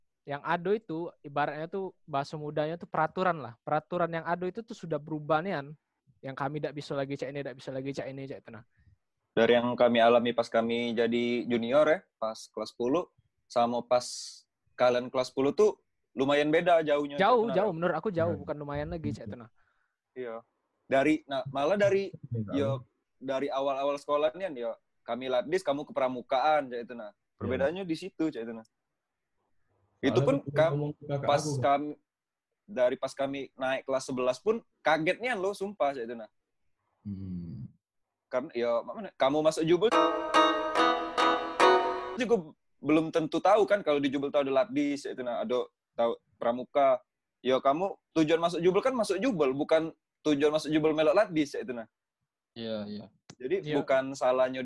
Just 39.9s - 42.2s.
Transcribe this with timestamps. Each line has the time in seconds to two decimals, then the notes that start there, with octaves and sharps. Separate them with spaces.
39.92 E3 A3 D#4
40.34 E3 A3 D#4
40.75 C#3 E3 B3
41.18 C#3 E3 B3
41.60 C#3 F#3 B3 F#4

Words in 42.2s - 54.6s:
juga belum tentu tahu kan kalau di jubel tahu ada ladis cak itu nah, ada tahu pramuka. Ya kamu tujuan masuk jubel kan masuk jubel bukan tujuan masuk jubel melok ladis cak itu nah. Iya, iya. Jadi Iya. bukan salahnya